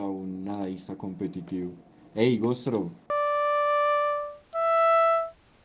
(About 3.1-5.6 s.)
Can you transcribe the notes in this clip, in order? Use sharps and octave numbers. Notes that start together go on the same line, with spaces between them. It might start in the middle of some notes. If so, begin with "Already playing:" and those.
Already playing: D5
E5